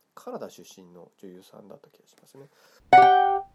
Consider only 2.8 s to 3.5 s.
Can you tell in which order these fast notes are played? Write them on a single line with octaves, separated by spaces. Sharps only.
F#5 G4 G5